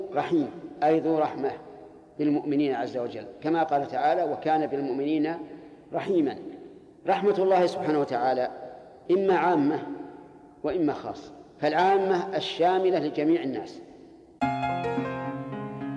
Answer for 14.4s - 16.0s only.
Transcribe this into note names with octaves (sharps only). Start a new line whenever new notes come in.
C3 F5 G#5
F5 G#5
F3
A#4
C3
C5
C#3
G#3
C#3